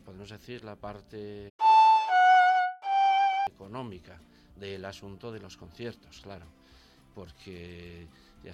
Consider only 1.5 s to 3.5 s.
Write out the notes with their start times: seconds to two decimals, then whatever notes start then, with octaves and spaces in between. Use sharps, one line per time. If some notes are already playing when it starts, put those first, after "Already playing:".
1.62 A5
2.11 F#5
2.87 G5